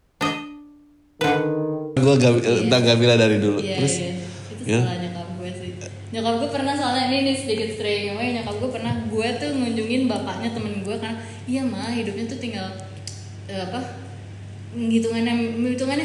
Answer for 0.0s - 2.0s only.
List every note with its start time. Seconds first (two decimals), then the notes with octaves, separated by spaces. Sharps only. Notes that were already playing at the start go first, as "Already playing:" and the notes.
0.21 D4 D#5
1.21 D3 D#3 B4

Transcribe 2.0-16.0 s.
gue tentang Gamila dari dulu. Iya, Terus iya. Itu ya? salah nyokap gue sih. Nyokap gue pernah soalnya ini nih sedikit straying away. Nyokap gue pernah gue tuh ngunjungin bapaknya temen gue karena iya mah hidupnya tuh tinggal eh, apa hitungannya hitungannya